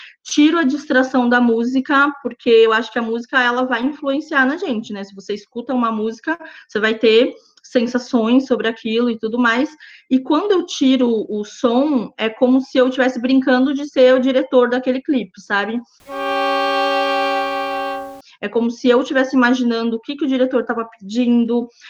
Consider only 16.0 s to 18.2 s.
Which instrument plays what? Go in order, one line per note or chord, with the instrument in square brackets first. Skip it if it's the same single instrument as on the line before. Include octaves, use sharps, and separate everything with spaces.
[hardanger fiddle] C#4 G4